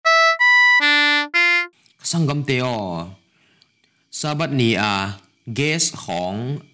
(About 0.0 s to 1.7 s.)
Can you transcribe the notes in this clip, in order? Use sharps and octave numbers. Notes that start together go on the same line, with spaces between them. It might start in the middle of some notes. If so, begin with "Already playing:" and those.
E5
B5
D4
F4